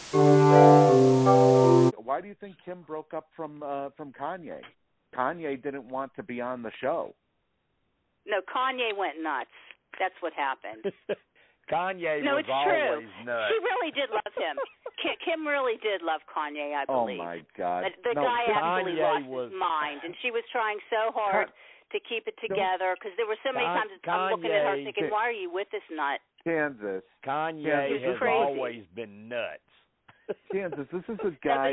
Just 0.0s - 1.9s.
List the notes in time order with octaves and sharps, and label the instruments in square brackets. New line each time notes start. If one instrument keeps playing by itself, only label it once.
[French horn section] D3 [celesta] G4
[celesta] B4 D5 F5
[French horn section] C3 [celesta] G4
[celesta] B4 D5 G5 D6
F4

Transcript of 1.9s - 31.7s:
Why do you think Kim broke up from uh, from Kanye? Kanye didn't want to be on the show. No, Kanye went nuts. That's what happened. Kanye no, was it's always true. nuts. She really did love him. Kim, Kim really did love Kanye, I believe. Oh my God! But the no, guy Kim- actually lost was- his mind, and she was trying so hard to keep it together because there were so many Con- times I'm looking at her thinking, "Why are you with this nut?" Kansas, Kanye Yeah, he was has crazy. always been nuts. Kansas. This is a but guy.